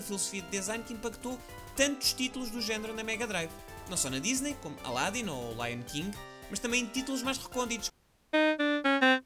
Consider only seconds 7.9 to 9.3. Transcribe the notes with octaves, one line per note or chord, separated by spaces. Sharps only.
D#4
D4
C#4
C4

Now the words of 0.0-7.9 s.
filosofia de design que impactou tantos títulos do género na Mega Drive. Não só na Disney, como Aladdin ou Lion King, mas também em títulos mais recônditos